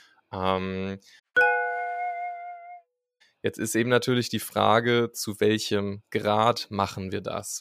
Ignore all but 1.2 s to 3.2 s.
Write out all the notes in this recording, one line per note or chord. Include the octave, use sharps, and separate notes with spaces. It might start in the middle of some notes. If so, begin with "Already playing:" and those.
B4 F5 G#5 F#6